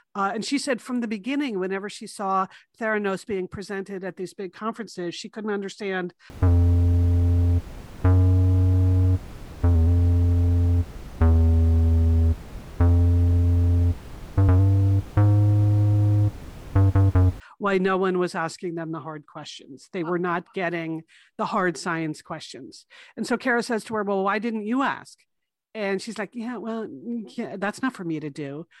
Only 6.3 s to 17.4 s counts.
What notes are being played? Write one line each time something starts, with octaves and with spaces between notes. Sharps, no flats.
F#2
F2
F#2
F2
E2
F2
E2
F2
G2
F#2
G2
G#2
G2
G2
F#2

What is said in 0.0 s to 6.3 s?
uh, and she said from the beginning whenever she saw theranos being presented at these big conferences she couldn't understand